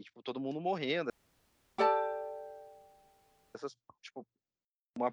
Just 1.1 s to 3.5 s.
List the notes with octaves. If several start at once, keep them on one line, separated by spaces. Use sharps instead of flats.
G4 A4 D5 A5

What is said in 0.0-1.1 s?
tipo, todo mundo morrendo,